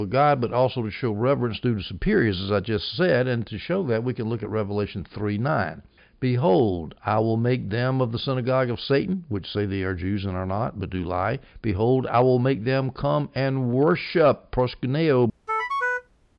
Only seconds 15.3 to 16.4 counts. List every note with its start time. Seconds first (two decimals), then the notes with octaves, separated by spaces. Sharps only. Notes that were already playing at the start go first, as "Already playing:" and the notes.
15.48 A4
15.59 B5
15.70 C#6
15.81 B4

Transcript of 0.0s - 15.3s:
a god, but also to show reverence due to superiors, as I just said. And to show that, we can look at Revelation 3 9. Behold, I will make them of the synagogue of Satan, which say they are Jews and are not, but do lie. Behold, I will make them come and worship proskuneo